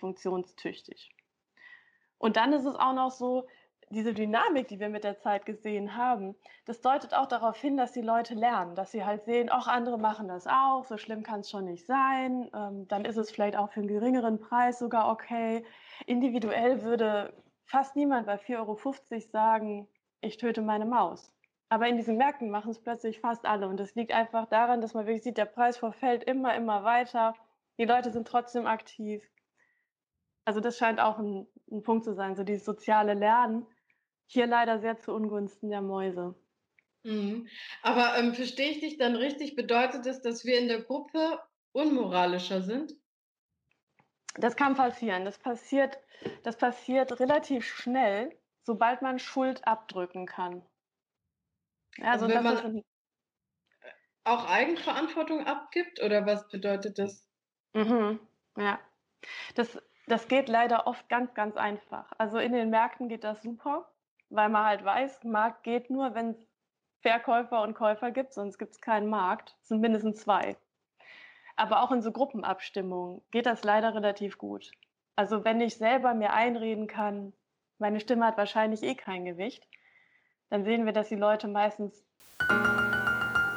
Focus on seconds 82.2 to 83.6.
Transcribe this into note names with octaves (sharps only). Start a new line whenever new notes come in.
F#6
A#2 G#3 F6
F6
F6
F#6
F6
F6
F6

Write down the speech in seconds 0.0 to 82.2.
funktionstüchtig. Und dann ist es auch noch so, diese Dynamik, die wir mit der Zeit gesehen haben, das deutet auch darauf hin, dass die Leute lernen, dass sie halt sehen, auch andere machen das auch, so schlimm kann es schon nicht sein, ähm, dann ist es vielleicht auch für einen geringeren Preis sogar okay. Individuell würde fast niemand bei 4,50 Euro sagen, ich töte meine Maus. Aber in diesen Märkten machen es plötzlich fast alle und das liegt einfach daran, dass man wirklich sieht, der Preis verfällt immer, immer weiter, die Leute sind trotzdem aktiv. Also das scheint auch ein, ein Punkt zu sein, so dieses soziale Lernen, hier leider sehr zu Ungunsten der Mäuse. Mhm. Aber ähm, verstehe ich dich dann richtig? Bedeutet es, dass wir in der Gruppe unmoralischer sind? Das kann passieren. Das passiert, das passiert relativ schnell, sobald man Schuld abdrücken kann. Also, also wenn man auch Eigenverantwortung abgibt oder was bedeutet das? Mhm, ja, das, das geht leider oft ganz, ganz einfach. Also in den Märkten geht das super weil man halt weiß, Markt geht nur, wenn es Verkäufer und Käufer gibt, sonst gibt es keinen Markt. Es sind mindestens zwei. Aber auch in so Gruppenabstimmungen geht das leider relativ gut. Also wenn ich selber mir einreden kann, meine Stimme hat wahrscheinlich eh kein Gewicht, dann sehen wir, dass die Leute meistens